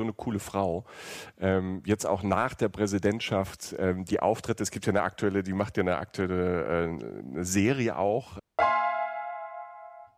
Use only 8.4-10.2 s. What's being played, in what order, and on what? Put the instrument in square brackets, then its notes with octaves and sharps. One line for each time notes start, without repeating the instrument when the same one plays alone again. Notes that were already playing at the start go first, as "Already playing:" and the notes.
[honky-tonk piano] E5 F5 G#5 C6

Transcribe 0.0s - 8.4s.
eine coole Frau. Ähm, jetzt auch nach der Präsidentschaft, ähm, die Auftritte, es gibt ja eine aktuelle, die macht ja eine aktuelle äh, eine Serie auch,